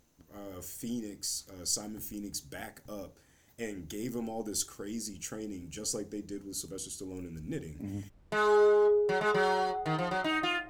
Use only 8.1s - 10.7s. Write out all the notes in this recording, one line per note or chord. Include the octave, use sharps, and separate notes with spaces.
G#3
F#3
G#3
F#3
D#3
F3
F#3
D#4
F4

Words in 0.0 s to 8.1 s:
uh, Phoenix, uh, Simon Phoenix, back up and gave him all this crazy training, just like they did with Sylvester Stallone in The Knitting. Mm-hmm.